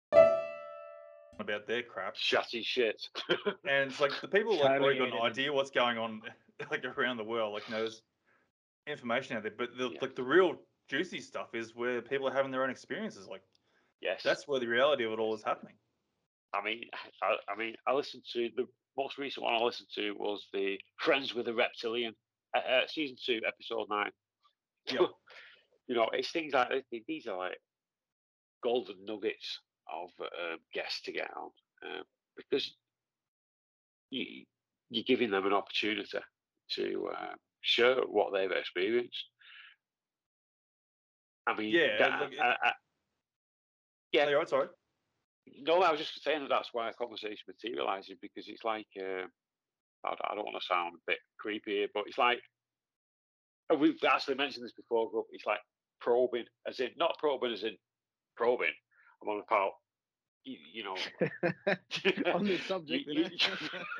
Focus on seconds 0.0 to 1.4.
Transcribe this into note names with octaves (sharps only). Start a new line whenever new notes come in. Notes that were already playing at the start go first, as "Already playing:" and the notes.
D5 E5